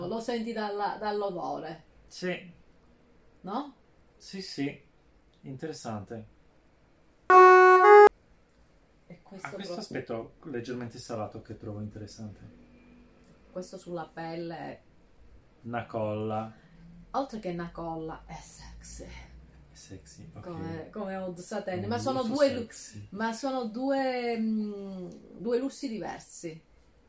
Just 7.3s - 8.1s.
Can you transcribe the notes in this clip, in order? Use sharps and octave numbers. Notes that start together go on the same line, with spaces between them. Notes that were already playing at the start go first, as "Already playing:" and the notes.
Already playing: F#4
G#4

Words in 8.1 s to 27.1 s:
E questo, Ha questo proprio- aspetto leggermente salato che trovo interessante. questo sulla pelle Una colla, oltre che una colla, è sexy. è sexy, ok. Come, come Oud Satin. Un Ma sono due, ma sono due, mm, due lussi diversi.